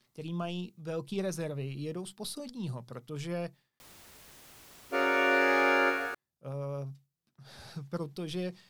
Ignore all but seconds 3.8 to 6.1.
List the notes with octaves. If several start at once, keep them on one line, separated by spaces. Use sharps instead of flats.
C#4 F#4 G#4 A#4 D5 F5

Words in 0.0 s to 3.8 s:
který mají velké rezervy, jedou z posledního, protože,